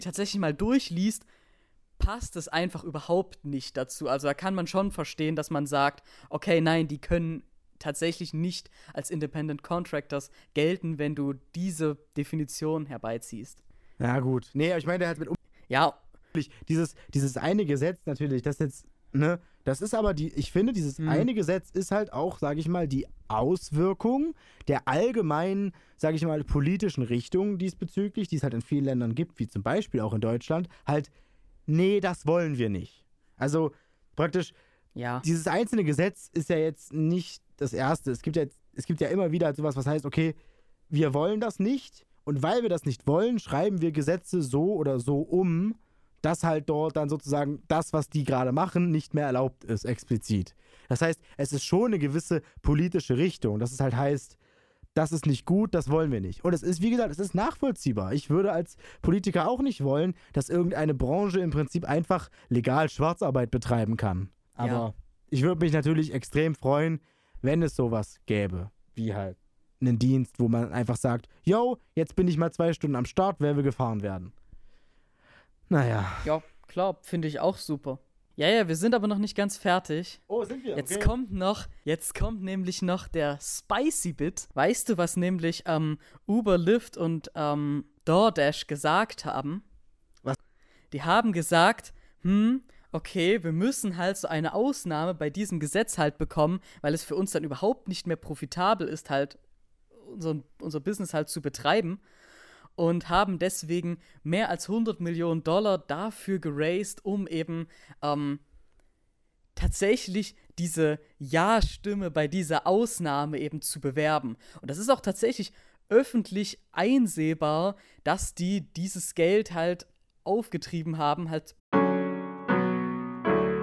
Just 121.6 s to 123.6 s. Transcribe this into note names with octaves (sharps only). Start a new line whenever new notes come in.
D3 F#3 C#4
B2 F#3 B3
D2 D3 F#3 A3 E4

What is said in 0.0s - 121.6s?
tatsächlich mal durchliest, passt es einfach überhaupt nicht dazu. Also da kann man schon verstehen, dass man sagt, okay, nein, die können tatsächlich nicht als Independent Contractors gelten, wenn du diese Definition herbeiziehst. Ja, gut. Nee, ich meine, der hat mit Ja, natürlich dieses, dieses eine Gesetz natürlich, das jetzt, ne, das ist aber die, ich finde, dieses Hm. eine Gesetz ist halt auch, sage ich mal, die Auswirkung der allgemeinen, sage ich mal, politischen Richtung diesbezüglich, die es halt in vielen Ländern gibt, wie zum Beispiel auch in Deutschland, halt, nee, das wollen wir nicht. Also praktisch, ja. dieses einzelne Gesetz ist ja jetzt nicht das erste. Es gibt ja, jetzt, es gibt ja immer wieder sowas, was heißt, okay, wir wollen das nicht und weil wir das nicht wollen, schreiben wir Gesetze so oder so um, dass halt dort dann sozusagen das, was die gerade machen, nicht mehr erlaubt ist, explizit. Das heißt, es ist schon eine gewisse politische Richtung, dass es halt heißt, das ist nicht gut, das wollen wir nicht. Und es ist, wie gesagt, es ist nachvollziehbar. Ich würde als Politiker auch nicht wollen, dass irgendeine Branche im Prinzip einfach legal Schwarzarbeit betreiben kann. Aber Ja. ich würde mich natürlich extrem freuen, wenn es sowas gäbe, wie halt einen Dienst, wo man einfach sagt, yo, jetzt bin ich mal zwei Stunden am Start, wer will gefahren werden. Naja. Ja, klar, finde ich auch super. Ja, ja, wir sind aber noch nicht ganz fertig. Oh, sind wir? Jetzt kommt noch, jetzt kommt nämlich noch der Spicy Bit. Weißt du, was nämlich ähm, Uber, Lyft und ähm, DoorDash gesagt haben? Was? Die haben gesagt, hm, okay, wir müssen halt so eine Ausnahme bei diesem Gesetz halt bekommen, weil es für uns dann überhaupt nicht mehr profitabel ist, halt unser, unser Business halt zu betreiben. Und haben deswegen mehr als 100 Millionen Dollar dafür geraced, um eben ähm, tatsächlich diese Ja-Stimme bei dieser Ausnahme eben zu bewerben. Und das ist auch tatsächlich öffentlich einsehbar, dass die dieses Geld halt aufgetrieben haben, halt